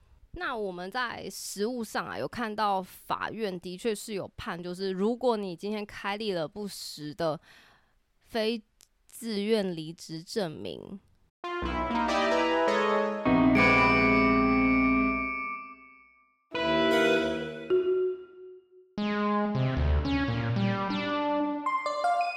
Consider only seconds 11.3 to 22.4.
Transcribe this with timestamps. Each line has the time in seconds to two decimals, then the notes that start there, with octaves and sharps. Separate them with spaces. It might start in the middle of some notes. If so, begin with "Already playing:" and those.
11.44 F4
11.62 B1 E4
11.90 A#3 D#4
12.08 E4 G4 D5 D#5
12.31 E4 B4 G#5 A#5
12.67 G#3 A4 C#5 D#5
13.25 A#1 C3 B3 D#4 C#6
13.55 G#3 C4 B4 D6 C#7 D7
16.55 D#2 E4 B4
16.91 A#4 F5 F#5
17.70 F#4
18.98 G#3
19.55 C3
19.77 D2
20.05 C#4
20.28 A#2
20.56 G3
20.90 D4
21.66 C6
21.86 D5
22.04 F5
22.21 D#7